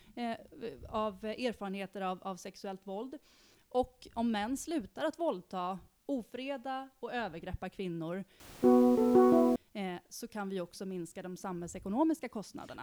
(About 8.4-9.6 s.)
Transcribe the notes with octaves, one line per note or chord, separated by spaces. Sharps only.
B3 F#4
B3 A4
F#4
E4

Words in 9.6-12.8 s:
eh, så kan vi också minska de samhällsekonomiska kostnaderna.